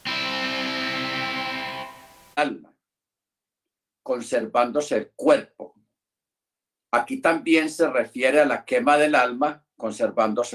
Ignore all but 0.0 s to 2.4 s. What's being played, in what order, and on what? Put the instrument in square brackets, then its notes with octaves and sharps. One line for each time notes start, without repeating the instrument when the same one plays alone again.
[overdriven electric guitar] C4 E4